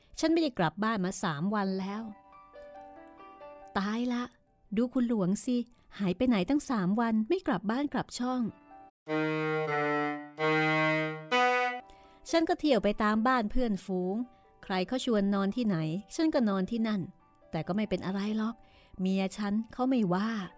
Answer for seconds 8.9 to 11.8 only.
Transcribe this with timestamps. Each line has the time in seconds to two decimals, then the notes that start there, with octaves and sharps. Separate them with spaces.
9.09 D#3
9.68 D3
10.40 D#3
11.31 B3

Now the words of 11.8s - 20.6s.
ฉันก็เที่ยวไปตามบ้านเพื่อนฝูงใครเขาชวนนอนที่ไหนฉันก็นอนที่นั่นแต่ก็ไม่เป็นอะไรหรอกเมียฉันเขาไม่ว่า